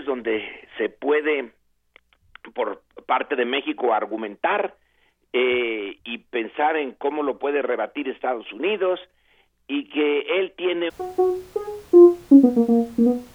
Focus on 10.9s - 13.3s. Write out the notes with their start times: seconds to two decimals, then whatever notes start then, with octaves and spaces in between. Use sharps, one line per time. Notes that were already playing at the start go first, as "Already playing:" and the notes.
10.99 F#4
11.18 F#4
11.56 G#4
11.93 F4
12.31 C#4
12.43 B3
12.56 A#3
12.68 A#3
12.98 A#3
13.06 B3